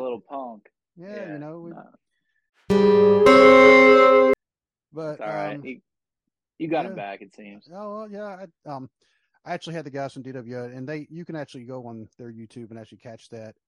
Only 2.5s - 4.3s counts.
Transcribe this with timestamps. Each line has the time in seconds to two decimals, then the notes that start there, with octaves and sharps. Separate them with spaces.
2.70 G#2 G3 G#4
3.26 C4 C#5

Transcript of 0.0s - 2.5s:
a little punk. yeah, you know, we, no,